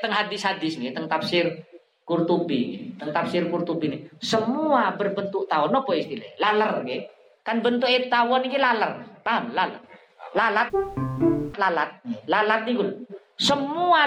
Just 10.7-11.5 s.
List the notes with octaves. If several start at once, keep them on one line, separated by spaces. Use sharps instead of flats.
G4
C3
B2 D3 E4